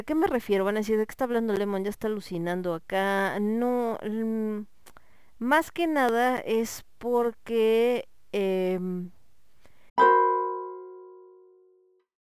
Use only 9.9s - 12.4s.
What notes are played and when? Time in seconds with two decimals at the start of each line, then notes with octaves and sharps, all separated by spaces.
9.98 F#4 A#4 C5 B5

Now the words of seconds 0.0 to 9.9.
¿A qué me refiero? Van a decir, ¿de qué está hablando Lemon? Ya está alucinando acá. No, mm, más que nada es porque em,